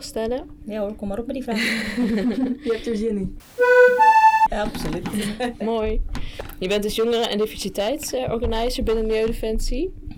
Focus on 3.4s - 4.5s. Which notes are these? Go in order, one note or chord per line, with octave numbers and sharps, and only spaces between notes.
B4
A5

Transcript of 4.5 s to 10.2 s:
Ja, absoluut. Mooi. Je bent dus jongeren- en diversiteitsorganizer binnen Milieudefensie.